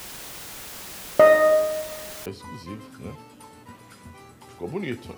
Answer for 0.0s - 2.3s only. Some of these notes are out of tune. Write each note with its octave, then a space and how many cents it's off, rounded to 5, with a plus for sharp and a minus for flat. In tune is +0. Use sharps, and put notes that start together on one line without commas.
D#5 -5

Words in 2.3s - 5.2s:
É exclusivo, né? Ficou bonito.